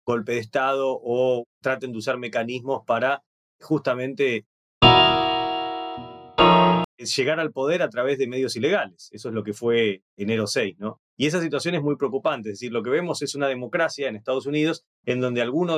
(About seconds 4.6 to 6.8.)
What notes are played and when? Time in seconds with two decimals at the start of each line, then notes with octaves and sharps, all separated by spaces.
4.82 E4 F#4 A#4 D5 D#5 F5
6.38 D#3 F3 A3 C#4